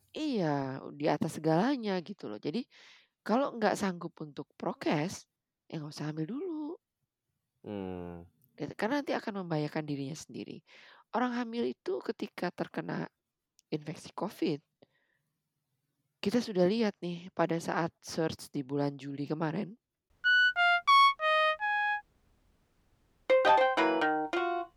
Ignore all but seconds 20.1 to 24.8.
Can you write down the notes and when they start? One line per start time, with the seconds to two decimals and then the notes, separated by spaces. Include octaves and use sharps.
20.25 F#6
20.57 F5
20.88 C#6
21.22 D#5
21.61 G#5
23.30 C5
23.45 G4 D#5 G5 A5
23.57 C5 G5
23.77 E3 F#3 A#3 B4
24.01 D#3
24.33 F4 F#4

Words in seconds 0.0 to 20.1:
Iya, di atas segalanya gitu loh. Jadi kalau nggak sanggup untuk prokes, ya nggak usah hamil dulu. Mmm. Gitu, karena nanti akan membahayakan dirinya sendiri. Orang hamil itu ketika terkena infeksi Covid kita sudah lihat nih pada saat surge di bulan Juli kemarin